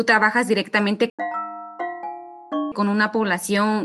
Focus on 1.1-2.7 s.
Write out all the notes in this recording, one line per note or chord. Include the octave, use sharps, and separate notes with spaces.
D#4 F5 F#5 C6
A#5 E6
F4 F5 F#5 C6
G#5
D4 D#5 C#6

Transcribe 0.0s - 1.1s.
trabajas directamente